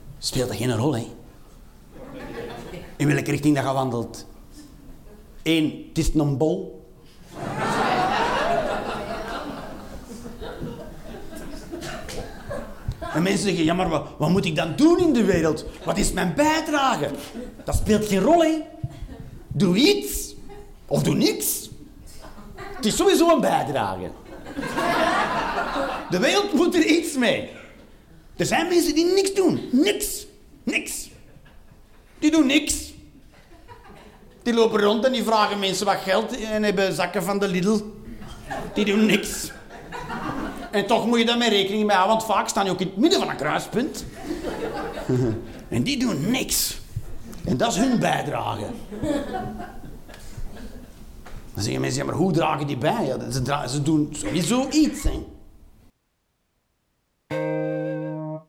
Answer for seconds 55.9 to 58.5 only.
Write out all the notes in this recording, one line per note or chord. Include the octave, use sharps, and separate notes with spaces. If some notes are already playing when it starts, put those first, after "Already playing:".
D#3 C5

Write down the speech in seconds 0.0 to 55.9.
speelt dat geen rol, hè. In welke richting dat je wandelt. Eén, het is een bol. En mensen zeggen, ja maar wat, moet ik dan doen in de wereld? Wat is mijn bijdrage? Dat speelt geen rol, hè. Doe iets. Of doe niks. Het is sowieso een bijdrage. De wereld moet er iets mee. Er zijn mensen die niks doen. Niks. Niks. Die doen niks. Die lopen rond en die vragen mensen wat geld en hebben zakken van de Lidl. Die doen niks. En toch moet je daarmee rekening mee houden, want vaak staan die ook in het midden van een kruispunt. En die doen niks. En dat is hun bijdrage. Dan zeggen mensen, maar hoe dragen die bij? Ja, ze, doen sowieso iets. Hè.